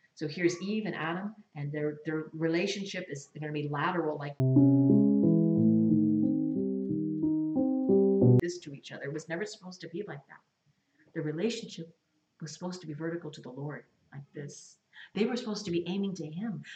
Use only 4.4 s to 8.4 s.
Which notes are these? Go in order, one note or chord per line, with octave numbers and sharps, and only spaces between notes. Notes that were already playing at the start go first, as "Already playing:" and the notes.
Already playing: C3
C#4
G#3
E3
A2
D#3
C4
G3
D#3
D#4
C4
G3
B2